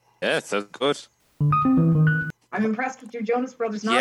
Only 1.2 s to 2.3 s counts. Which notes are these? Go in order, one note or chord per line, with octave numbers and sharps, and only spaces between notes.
D3
D#6
C4
E3
D#3
F#6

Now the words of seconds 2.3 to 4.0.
I'm impressed with your Jonas Brothers knowledge.